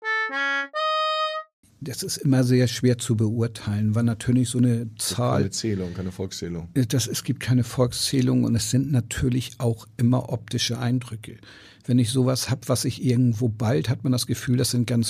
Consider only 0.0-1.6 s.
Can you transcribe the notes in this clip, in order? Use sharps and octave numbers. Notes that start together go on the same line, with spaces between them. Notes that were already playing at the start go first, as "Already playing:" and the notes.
A4
C#4
D#5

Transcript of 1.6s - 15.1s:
das ist immer sehr schwer zu beurteilen, weil natürlich so eine Zahl. Keine Zählung, keine Volkszählung. Äh, das, es gibt keine Volkszählung und es sind natürlich auch immer optische Eindrücke. Wenn ich sowas habe, was ich irgendwo bald, hat man das Gefühl, das sind ganz